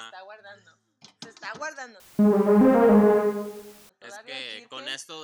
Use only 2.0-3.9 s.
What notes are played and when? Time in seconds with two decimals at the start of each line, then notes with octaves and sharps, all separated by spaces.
2.19 G#3
2.33 G3
2.46 G#3
2.61 C4
2.74 A#3
2.89 G#3
3.03 G#3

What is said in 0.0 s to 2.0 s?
está guardando. Se está guardando.